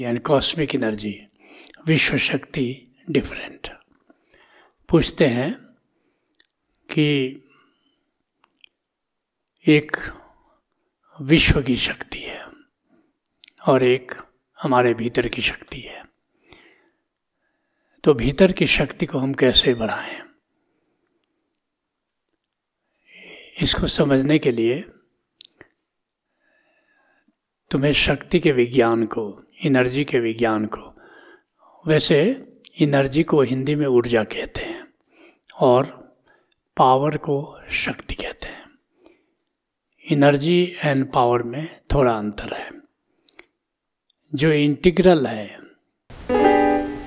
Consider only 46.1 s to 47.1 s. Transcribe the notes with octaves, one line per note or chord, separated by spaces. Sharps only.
B3 D4 G4 G#4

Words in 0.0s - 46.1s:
एंड कॉस्मिक एनर्जी विश्व शक्ति डिफरेंट पूछते हैं कि एक विश्व की शक्ति है और एक हमारे भीतर की शक्ति है। तो भीतर की शक्ति को हम कैसे बढ़ाएँ? इसको समझने के लिए तुम्हें शक्ति के विज्ञान को, एनर्जी के विज्ञान को, वैसे एनर्जी को हिंदी में ऊर्जा कहते हैं और पावर को शक्ति कहते हैं। एनर्जी एंड पावर में थोड़ा अंतर है। जो इंटीग्रल है,